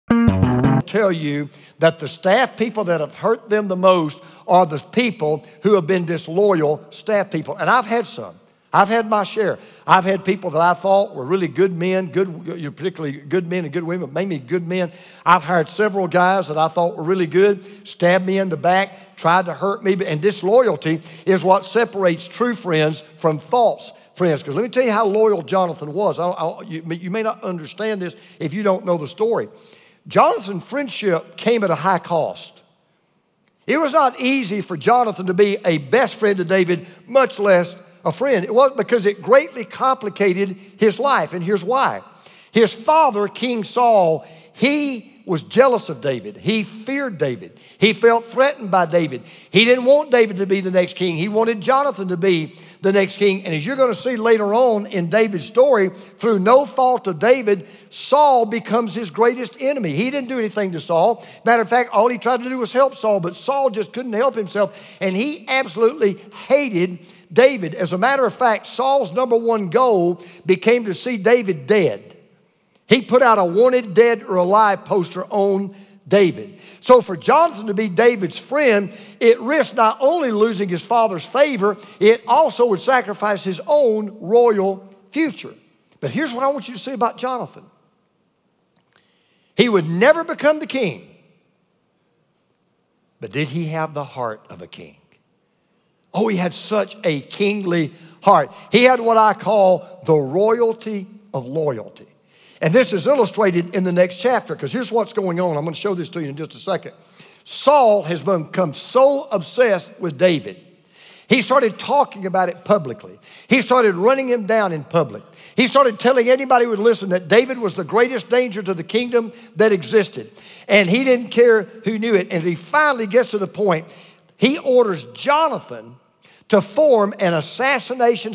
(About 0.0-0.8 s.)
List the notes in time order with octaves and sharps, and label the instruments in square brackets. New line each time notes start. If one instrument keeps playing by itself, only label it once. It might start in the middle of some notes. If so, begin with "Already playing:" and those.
[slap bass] A#3
F#2
D2 B2
C3 D#3 A3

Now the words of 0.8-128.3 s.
tell you that the staff people that have hurt them the most are the people who have been disloyal staff people. And I've had some. I've had my share. I've had people that I thought were really good men, good, particularly good men and good women, but mainly good men. I've hired several guys that I thought were really good, stabbed me in the back, tried to hurt me. And disloyalty is what separates true friends from false friends. Because let me tell you how loyal Jonathan was. I, I, you, you may not understand this if you don't know the story. Jonathan's friendship came at a high cost. It was not easy for Jonathan to be a best friend to David, much less a friend. It was because it greatly complicated his life, and here's why. His father, King Saul, he was jealous of David. He feared David. He felt threatened by David. He didn't want David to be the next king. He wanted Jonathan to be the next king. And as you're going to see later on in David's story, through no fault of David, Saul becomes his greatest enemy. He didn't do anything to Saul. Matter of fact, all he tried to do was help Saul, but Saul just couldn't help himself. And he absolutely hated David. As a matter of fact, Saul's number one goal became to see David dead. He put out a wanted dead or alive poster on David. So for Jonathan to be David's friend, it risked not only losing his father's favor, it also would sacrifice his own royal future. But here's what I want you to say about Jonathan he would never become the king, but did he have the heart of a king? Oh, he had such a kingly heart. He had what I call the royalty of loyalty. And this is illustrated in the next chapter because here's what's going on. I'm going to show this to you in just a second. Saul has become so obsessed with David. He started talking about it publicly. He started running him down in public. He started telling anybody who would listen that David was the greatest danger to the kingdom that existed. And he didn't care who knew it. And he finally gets to the point, he orders Jonathan to form an assassination